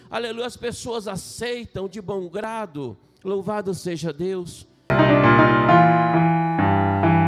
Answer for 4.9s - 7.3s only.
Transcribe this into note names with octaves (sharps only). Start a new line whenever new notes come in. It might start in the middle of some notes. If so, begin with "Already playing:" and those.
Already playing: C2 A#2
D#4
D4
A#2
D#4
E3 F4
E3
G2
E3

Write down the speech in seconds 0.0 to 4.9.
Aleluia, as pessoas aceitam de bom grado. Louvado seja Deus.